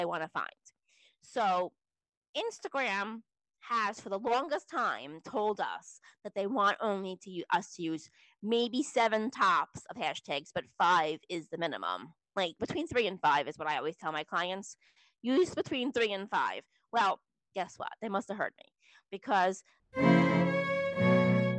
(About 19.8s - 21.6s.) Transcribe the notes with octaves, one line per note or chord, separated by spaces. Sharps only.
C#3 F3 A#3 C#4 E4 C5
C#5
B2 F#3 A3 C#5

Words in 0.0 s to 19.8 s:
want to find. So Instagram has for the longest time told us that they want only to use, us to use maybe seven tops of hashtags, but five is the minimum. Like between three and five is what I always tell my clients. Use between three and five. Well, guess what? They must have heard me because